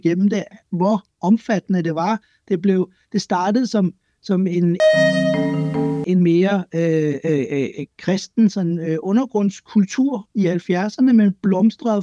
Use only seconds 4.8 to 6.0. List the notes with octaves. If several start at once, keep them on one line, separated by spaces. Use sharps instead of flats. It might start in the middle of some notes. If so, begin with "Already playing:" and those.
Already playing: D#5
D#3 F#3 C4
D#3
A#3 C#4 A4
D#3
A#3 C#4 A4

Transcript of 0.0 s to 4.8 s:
igennem det, hvor omfattende det var. Det, blev, det startede som, som en,